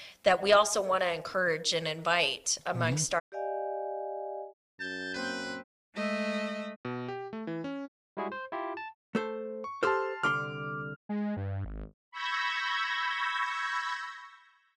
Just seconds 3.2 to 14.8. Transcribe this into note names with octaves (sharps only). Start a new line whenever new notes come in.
G4 D5 D#5 F5 G#5
F#2 A5 G6
A#3 C4 B4
G#3 A3 D#5 E5
B2
G4
A3
E3
C#4
G3 G#3 E4 F#4 G#4
C5
E4 F4 G4
A5
A3 A4 C5
C#6
G4 A4 C5 A5 C6 F6
C2 D3 C6 D6 F6
G#3
G2
G#1
B5 C#6 E6 G6 G#6 A#6